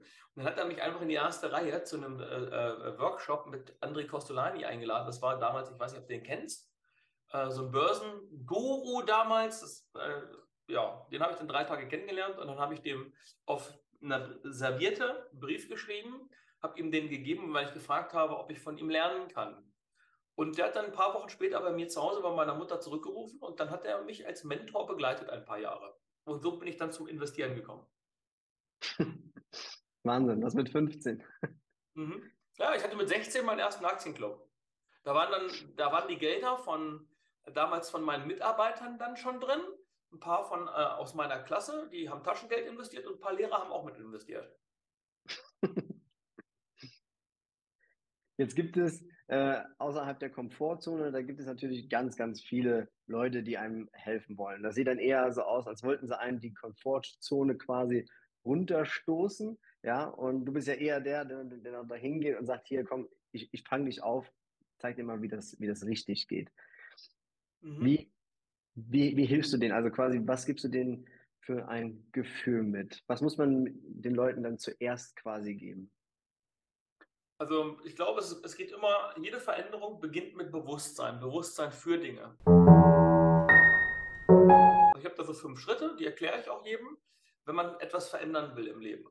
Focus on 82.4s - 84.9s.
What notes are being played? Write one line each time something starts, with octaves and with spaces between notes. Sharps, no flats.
F2
E2
A#6
F#3
G#5